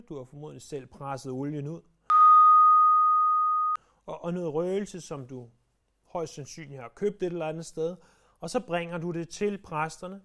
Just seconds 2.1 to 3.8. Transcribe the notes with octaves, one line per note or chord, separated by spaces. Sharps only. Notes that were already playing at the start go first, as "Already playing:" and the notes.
Already playing: D#6